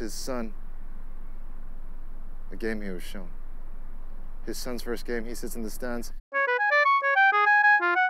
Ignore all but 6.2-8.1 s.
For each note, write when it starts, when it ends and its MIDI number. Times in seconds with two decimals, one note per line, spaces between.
6.34 6.44 73
6.47 6.58 71
6.59 6.67 80
6.71 6.85 74
6.85 6.98 85
7.03 7.13 73
7.16 7.31 79
7.33 7.43 68
7.46 7.62 80
7.64 7.76 80
7.81 7.93 65
7.96 8.06 78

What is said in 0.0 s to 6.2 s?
his son a game he was shown. His son's first game, he sits in the stands.